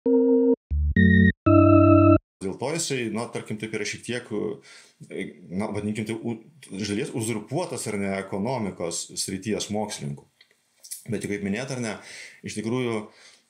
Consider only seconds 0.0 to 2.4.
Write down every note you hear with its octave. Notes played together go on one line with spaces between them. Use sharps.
C4 A#4
D2
F#2 F#3 A3 A#6
G2 D4 E4 D#5 E6